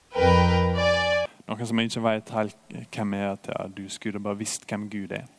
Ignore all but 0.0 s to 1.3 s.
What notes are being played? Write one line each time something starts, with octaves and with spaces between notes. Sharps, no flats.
F2 A#4 B4 G5
D5 G#5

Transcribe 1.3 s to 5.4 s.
noen som ikke vet helt hvem er, at ja, du skulle bare visst hvem Gud er.